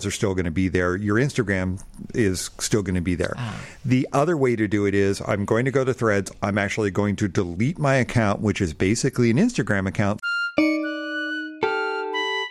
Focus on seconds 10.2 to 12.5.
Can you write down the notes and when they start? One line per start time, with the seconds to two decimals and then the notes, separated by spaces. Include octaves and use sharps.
10.23 F6
10.58 D#4 D5 C#7
10.83 F#6
11.63 G4 A4 F6
12.13 B5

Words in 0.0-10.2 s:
are still going to be there. Your Instagram is still going to be there. Ah. The other way to do it is I'm going to go to threads. I'm actually going to delete my account, which is basically an Instagram account.